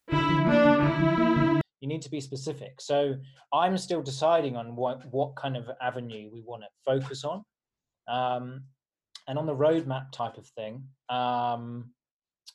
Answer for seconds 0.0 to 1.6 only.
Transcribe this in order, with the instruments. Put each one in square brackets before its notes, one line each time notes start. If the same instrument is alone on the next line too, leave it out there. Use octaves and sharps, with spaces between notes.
[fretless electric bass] D3 [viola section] E4
[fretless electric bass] F3
[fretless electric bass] A#3 [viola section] D4
[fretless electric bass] D3
[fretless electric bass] D3 [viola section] E4
[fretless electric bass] F3
A#3
D3